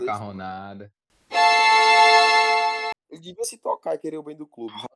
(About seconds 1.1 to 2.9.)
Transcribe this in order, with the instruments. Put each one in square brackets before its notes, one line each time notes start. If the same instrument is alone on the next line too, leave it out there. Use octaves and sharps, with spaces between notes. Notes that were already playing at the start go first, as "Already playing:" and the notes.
[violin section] A4 F5 A5 C#6 E6 C7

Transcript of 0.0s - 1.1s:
macarronada.